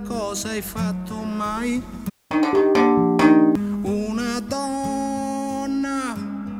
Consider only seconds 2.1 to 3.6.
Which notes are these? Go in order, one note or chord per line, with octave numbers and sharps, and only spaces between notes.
D#3 D4
D3
D#3 G4
D3 A#3
F3
D#3 D4